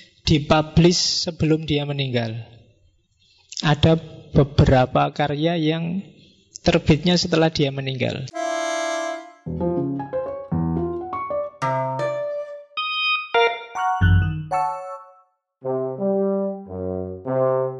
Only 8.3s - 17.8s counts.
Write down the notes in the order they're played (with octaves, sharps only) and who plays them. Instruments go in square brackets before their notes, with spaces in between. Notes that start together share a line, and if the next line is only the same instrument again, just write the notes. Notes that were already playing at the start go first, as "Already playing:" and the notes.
[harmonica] D4 E4 F4
[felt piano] E1
F3
C#3
G#5
C5
C#5
E2
F4
F#5
C#6
D5
[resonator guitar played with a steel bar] C3
D5
[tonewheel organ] D#6
A#4 F5
[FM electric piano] F#5 A#5 C#6 F6 F#6
G#1 F#2 E3 F#6
D#3
C#5 F#5 A5 C#6 E6
[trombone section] C3
G3
F#2
C3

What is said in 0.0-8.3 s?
dipublish sebelum dia meninggal. Ada beberapa karya yang terbitnya setelah dia meninggal.